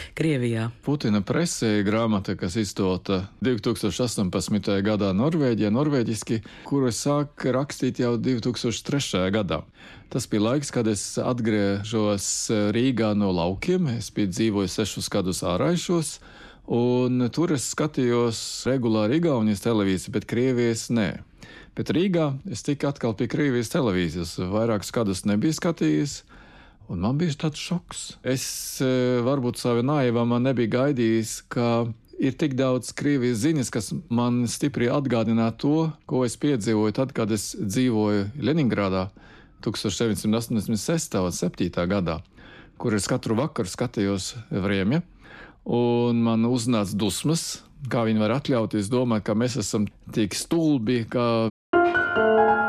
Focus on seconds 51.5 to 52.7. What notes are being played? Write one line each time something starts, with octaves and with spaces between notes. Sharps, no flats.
F4 F6
F#6
A3 F6
G#5
G#5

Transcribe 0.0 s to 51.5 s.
Krievijā. Putina prese ir grāmata, kas izdota 2018. gadā Norvēģijā, norvēģiski, kuru es sāku rakstīt jau 2003 gadā. Tas bija laiks, kad es atgriežos Rīgā no laukiem. Es biju dzīvojis sešus gadus āraišos, un tur es skatījos regulāri Igaunijas televīziju, bet Krievijas nē. Bet Rīgā es tiku atkal pie Krievijas televīzijas. Vairākus gadus nebiju skatījies. Un man bija tāds šoks. Es e, varbūt savā naivā man nebija gaidījis, ka ir tik daudz Krievijas ziņas, kas man stipri atgādināja to, ko es piedzīvoju tad, kad es dzīvoju Leningradā 1986. un 7. gadā, kur es katru vakaru skatījos Vrēmja, un man uznāca dusmas, kā viņi var atļauties domāt, ka mēs esam tik stulbi, ka